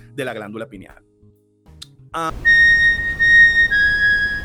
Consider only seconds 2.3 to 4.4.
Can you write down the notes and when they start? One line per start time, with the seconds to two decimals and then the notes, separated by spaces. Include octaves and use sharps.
2.45 A#6
3.20 A#6
3.71 G#6